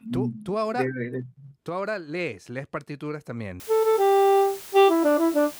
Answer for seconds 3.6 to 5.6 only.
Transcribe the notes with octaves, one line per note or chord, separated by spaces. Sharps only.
A4
A4
G4
G4
E4
D4
E4
D4